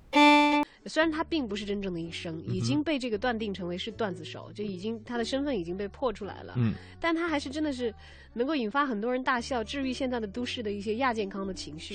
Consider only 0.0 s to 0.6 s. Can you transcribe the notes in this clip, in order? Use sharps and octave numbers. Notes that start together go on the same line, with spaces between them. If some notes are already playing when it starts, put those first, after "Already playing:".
D4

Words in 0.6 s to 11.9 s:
虽然他并不是真正的医生，已经被这个断定成为是段子手，就已经他的身份已经被破出来了。嗯，但他还是真的是能够引发很多人大笑，治愈现在的都市的一些亚健康的情绪。